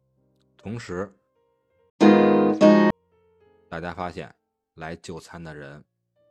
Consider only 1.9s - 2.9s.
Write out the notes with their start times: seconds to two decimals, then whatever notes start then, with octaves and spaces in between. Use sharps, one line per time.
2.01 G#2 D#3 G#3 B3 F4
2.61 F3 G#3 D#4 F#4